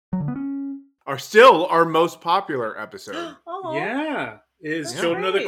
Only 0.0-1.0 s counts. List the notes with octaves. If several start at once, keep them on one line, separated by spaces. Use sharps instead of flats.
F#3
D3
B3
C#4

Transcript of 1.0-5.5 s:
Are still our most popular episode. Oh, Yeah, is That's Children of the.